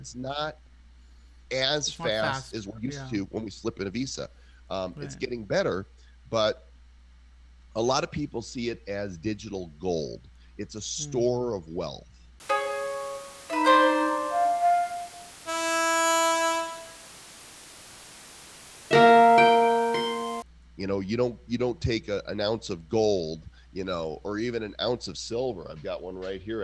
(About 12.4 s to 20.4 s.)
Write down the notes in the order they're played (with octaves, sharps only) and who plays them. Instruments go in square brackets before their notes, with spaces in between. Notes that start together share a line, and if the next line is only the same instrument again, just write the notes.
[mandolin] G#4 C#5
[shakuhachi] D#4 [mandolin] B4 E5
[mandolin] D4 C5 G6
[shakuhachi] F5
F5
[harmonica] E4
[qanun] A#3 A#4 E5
G5
C6